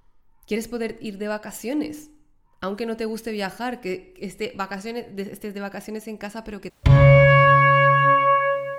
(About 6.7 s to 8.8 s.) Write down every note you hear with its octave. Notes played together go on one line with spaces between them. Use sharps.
C#3 C#5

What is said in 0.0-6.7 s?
Quieres poder ir de vacaciones, aunque no te guste viajar, que esté vacaciones, estés de vacaciones en casa, pero que